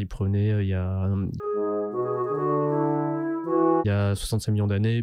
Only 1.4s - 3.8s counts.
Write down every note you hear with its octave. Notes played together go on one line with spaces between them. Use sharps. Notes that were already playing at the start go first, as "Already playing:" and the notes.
Already playing: G#4
G#2
B2 F#4
G#4
F#4
G#4
D3 F#4
E4
E3 F#4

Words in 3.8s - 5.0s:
y a 65 millions d'années,